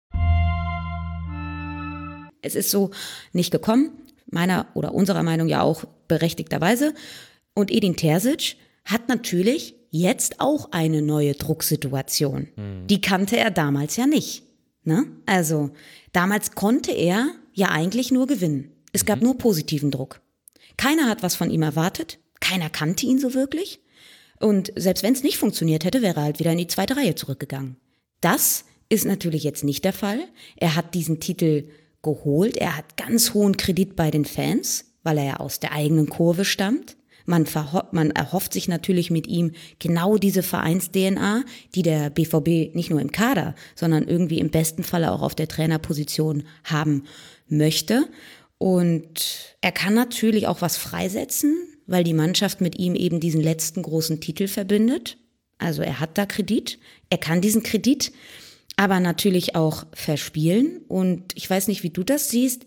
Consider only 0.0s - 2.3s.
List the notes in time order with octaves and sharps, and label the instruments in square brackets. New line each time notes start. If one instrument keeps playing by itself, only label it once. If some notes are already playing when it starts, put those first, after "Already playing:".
[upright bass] E2 [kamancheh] F5 C6
[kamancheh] D4 E6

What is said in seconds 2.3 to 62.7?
Es ist so nicht gekommen, meiner oder unserer Meinung ja auch berechtigterweise. Und Edin Terzic hat natürlich jetzt auch eine neue Drucksituation. Die kannte er damals ja nicht. Ne? Also damals konnte er ja eigentlich nur gewinnen. Es gab nur positiven Druck. Keiner hat was von ihm erwartet. Keiner kannte ihn so wirklich. Und selbst wenn es nicht funktioniert hätte, wäre er halt wieder in die zweite Reihe zurückgegangen. Das ist natürlich jetzt nicht der Fall. Er hat diesen Titel geholt. Er hat ganz hohen Kredit bei den Fans, weil er ja aus der eigenen Kurve stammt. Man, man erhofft sich natürlich mit ihm genau diese Vereins-DNA, die der BVB nicht nur im Kader, sondern irgendwie im besten Falle auch auf der Trainerposition haben möchte. Und er kann natürlich auch was freisetzen, weil die Mannschaft mit ihm eben diesen letzten großen Titel verbindet. Also er hat da Kredit. Er kann diesen Kredit aber natürlich auch verspielen. Und ich weiß nicht, wie du das siehst.